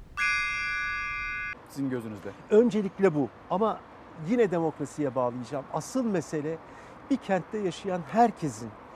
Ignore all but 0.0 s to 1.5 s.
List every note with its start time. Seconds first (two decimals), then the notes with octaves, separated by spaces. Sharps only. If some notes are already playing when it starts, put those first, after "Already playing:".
0.17 D6 F#6 G#6 C7 D7 D#7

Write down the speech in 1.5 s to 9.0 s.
sizin gözünüzde? Öncelikle bu ama yine demokrasiye bağlayacağım. Asıl mesele bir kentte yaşayan herkesin